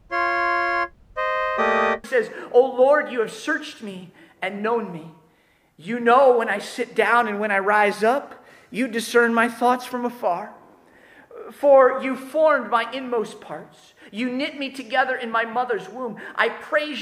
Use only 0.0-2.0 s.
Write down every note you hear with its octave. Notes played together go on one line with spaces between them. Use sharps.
F4 C#5 C6
C5 D#5
A3 A#3 G4 D5 D#5 D#6